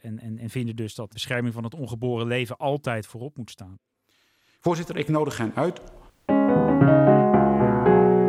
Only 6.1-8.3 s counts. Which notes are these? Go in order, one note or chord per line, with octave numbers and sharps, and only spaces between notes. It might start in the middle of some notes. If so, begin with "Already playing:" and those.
G#3 C#4
B3
D#2
C#4
C#3
D#4
G#3 F#4
C#2
B2
F#3 G#4